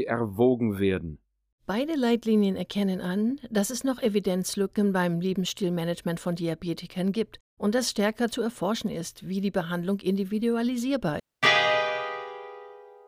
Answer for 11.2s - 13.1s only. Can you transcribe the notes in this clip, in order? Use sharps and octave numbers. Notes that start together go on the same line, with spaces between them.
G4 G#4 B4 D#5 F5 G5